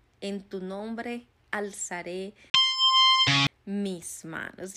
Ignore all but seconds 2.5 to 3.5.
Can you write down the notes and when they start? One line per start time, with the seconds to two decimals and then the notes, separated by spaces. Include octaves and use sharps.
2.55 C6
3.28 C#3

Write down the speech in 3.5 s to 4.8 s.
mis manos.